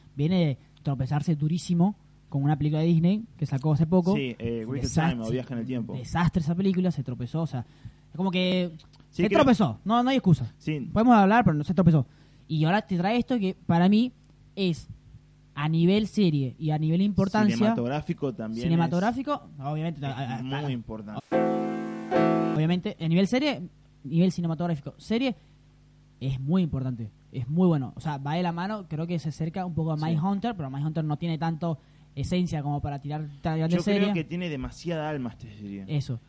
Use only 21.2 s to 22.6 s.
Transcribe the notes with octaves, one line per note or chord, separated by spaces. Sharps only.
E3 A3 C4 F#4
E3 A3 C4 F#4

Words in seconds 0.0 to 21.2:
viene de tropezarse durísimo con una película de Disney que sacó hace poco. Sí, eh, Wicked Time o Viaje en el Tiempo. Desastre esa película, se tropezó, o sea, como que Sí, se creo- tropezó, no, no hay excusa. sí Podemos hablar, pero no se tropezó. Y ahora te trae esto que para mí es a nivel serie y a nivel importancia cinematográfico también cinematográfico, obviamente, es a- a- muy a- importante.